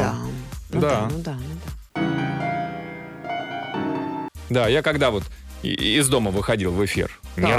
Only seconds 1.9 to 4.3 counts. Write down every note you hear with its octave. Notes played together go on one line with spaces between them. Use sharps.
E2 C#3 E3 G3 F#5
G5
F5
F5
F#5
F5
G5
F#5
F#2 D#3 F#3 A5
A5